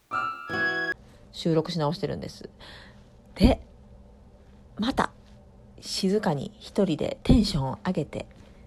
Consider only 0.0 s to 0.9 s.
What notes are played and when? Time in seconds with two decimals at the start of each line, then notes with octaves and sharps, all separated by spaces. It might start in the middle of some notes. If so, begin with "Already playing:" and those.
0.11 D6 E6 F6
0.49 E3 F#4 G#6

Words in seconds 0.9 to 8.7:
収録し直してるんです。でまた静かに一人でテンションを上げて